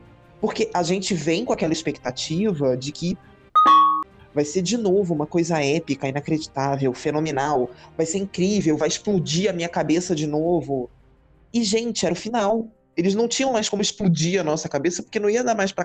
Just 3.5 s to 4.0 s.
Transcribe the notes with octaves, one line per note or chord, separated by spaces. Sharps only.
D#6
D#4 C#6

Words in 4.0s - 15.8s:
vai ser de novo uma coisa épica, inacreditável, fenomenal, vai ser incrível, vai explodir a minha cabeça de novo. E, gente, era o final. Eles não tinham mais como explodir a nossa cabeça, porque não ia dar mais pra